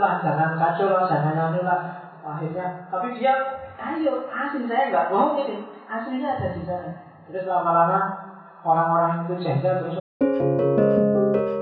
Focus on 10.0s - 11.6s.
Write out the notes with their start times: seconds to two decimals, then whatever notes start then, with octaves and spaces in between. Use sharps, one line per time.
10.21 C#4 G#4 C5
10.40 C#3 F4
10.59 C#3 A#4 C#5
10.77 G#3 C5 D#5
10.97 G#3
11.15 G4
11.34 G4 A#4 C#5